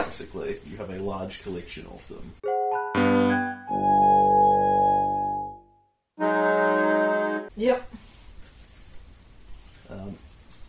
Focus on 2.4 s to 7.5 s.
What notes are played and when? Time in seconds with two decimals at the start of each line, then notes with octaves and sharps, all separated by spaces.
2.44 G#4 C5 F#5
2.72 A5 B5 F#6
2.94 G2 B3
3.30 G5 F#6 G#6
3.69 G1 G#5
6.20 F#3 G#3 D#4